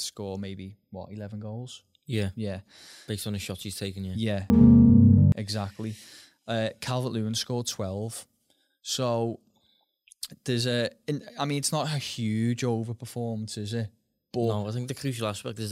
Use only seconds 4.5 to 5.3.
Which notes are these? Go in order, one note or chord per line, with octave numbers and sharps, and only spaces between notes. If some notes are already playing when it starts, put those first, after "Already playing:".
Already playing: E2 G#3 A#3
C3
G2
D3